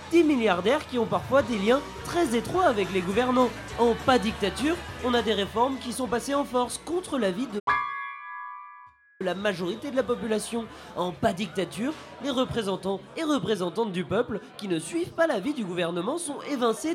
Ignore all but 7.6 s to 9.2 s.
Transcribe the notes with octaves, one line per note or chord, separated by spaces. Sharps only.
B5 C#6 D6 G#6 C7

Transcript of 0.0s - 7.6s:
10 milliardaires qui ont parfois des liens très étroits avec les gouvernants. En pas dictature, on a des réformes qui sont passées en force contre l'avis de